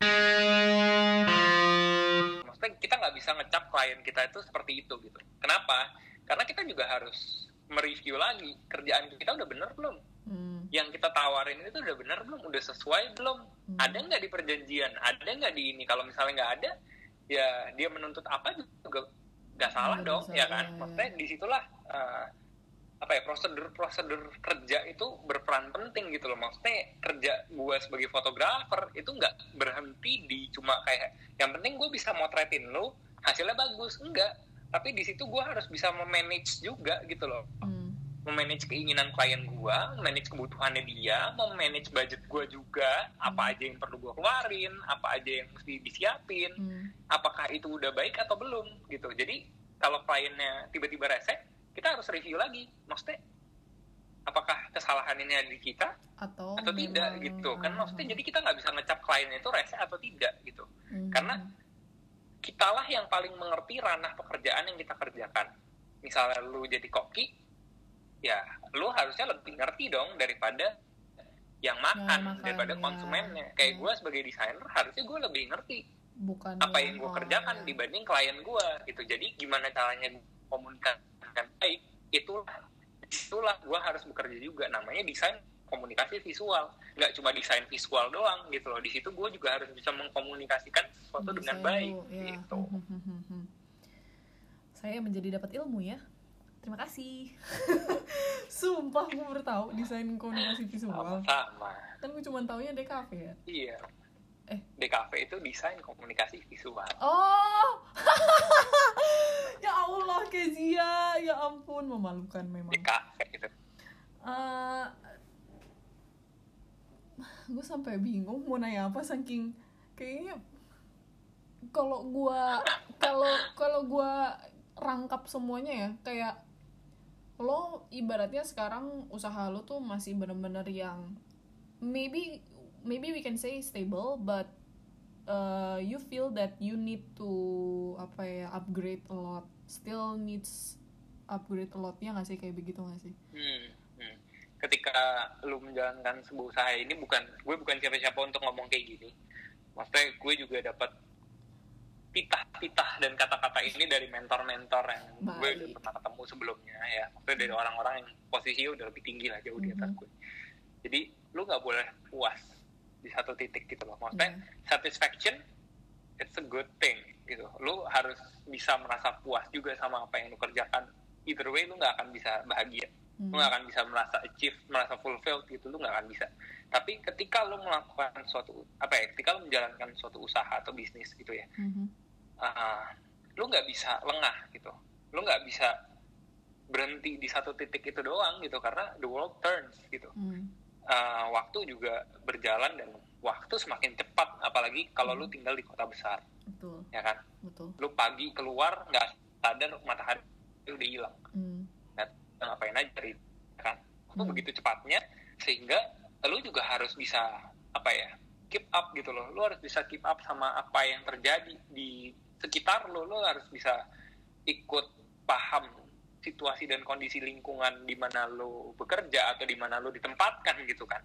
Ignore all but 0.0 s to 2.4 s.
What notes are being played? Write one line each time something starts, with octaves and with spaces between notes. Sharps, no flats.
G#3
F3